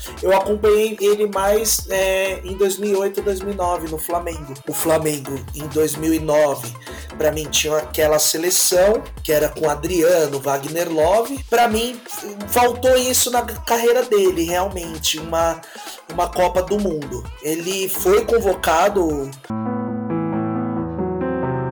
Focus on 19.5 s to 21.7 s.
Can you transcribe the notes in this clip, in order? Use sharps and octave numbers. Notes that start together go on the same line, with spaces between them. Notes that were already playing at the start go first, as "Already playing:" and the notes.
Already playing: A2
B3
A2
E3
A2
B3
E2
F#3
C4
C3